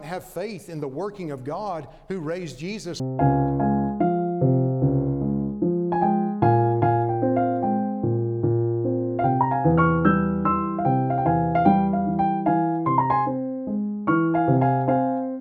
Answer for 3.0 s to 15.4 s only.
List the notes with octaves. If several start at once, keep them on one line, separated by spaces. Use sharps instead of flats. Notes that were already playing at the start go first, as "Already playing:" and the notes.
Already playing: C3
C#2 F5 G#5
G#3 F5 G#5
F3 F5
C3
C#2
G#3
F3
G#5
G#3 G5
A#2 F5 G#5
A#2 F5 G#5
G5
C4
F5
G#3 G5
A#2
A#2
C4
F5
C3 G5
A#5
F5 G#5
E2
C#6 F6
G3 E6 G6
E3 C6 E6
F5
C3 G5
F5
G5
E2 F5 G#5
F5
G3 G5
F5
E3
G5
E3 F5 G#5
C3 C6
A#5
G#5 C6
C4
G#3
E3 C#6 F6
F5 G#5
C3
F5 G#5
C4 F5 G#5